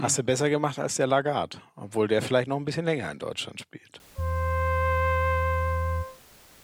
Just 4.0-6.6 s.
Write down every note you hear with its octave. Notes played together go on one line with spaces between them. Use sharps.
E2 C5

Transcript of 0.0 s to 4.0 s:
Hast du besser gemacht als der Lagarde, obwohl der vielleicht noch ein bisschen länger in Deutschland spielt.